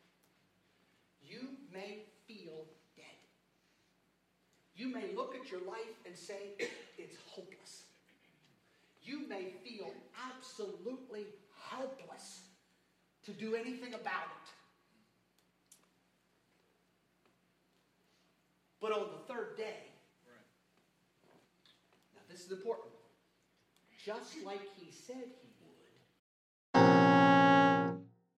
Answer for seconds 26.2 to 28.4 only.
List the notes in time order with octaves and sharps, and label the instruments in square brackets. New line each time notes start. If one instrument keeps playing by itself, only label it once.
[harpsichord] A#1 C3 [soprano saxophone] C#4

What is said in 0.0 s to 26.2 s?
you may feel dead. You may look at your life and say, it's hopeless. You may feel absolutely helpless to do anything about it. But on the third day, Right. now this is important, just like he said he would.